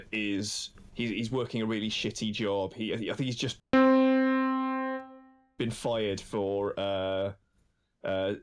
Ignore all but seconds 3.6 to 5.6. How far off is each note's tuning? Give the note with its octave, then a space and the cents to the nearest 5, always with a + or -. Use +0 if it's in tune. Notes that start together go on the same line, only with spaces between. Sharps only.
C4 +5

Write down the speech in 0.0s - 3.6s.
is he's he's working a really shitty job. He I think he's just